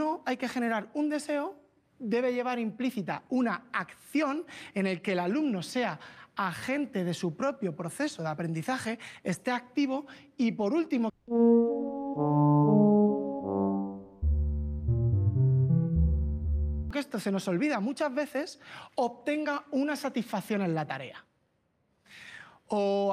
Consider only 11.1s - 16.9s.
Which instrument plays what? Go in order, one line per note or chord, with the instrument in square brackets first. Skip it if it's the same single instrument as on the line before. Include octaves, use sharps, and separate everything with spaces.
[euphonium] A#3
C#4
D3
G#3
C#4
G2
[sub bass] D2
A#2
G2
C3
E3
D2
D2